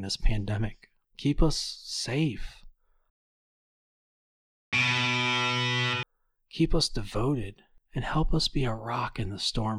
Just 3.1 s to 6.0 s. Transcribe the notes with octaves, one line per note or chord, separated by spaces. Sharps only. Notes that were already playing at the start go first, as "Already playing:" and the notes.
B2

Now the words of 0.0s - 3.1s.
this pandemic. Keep us safe,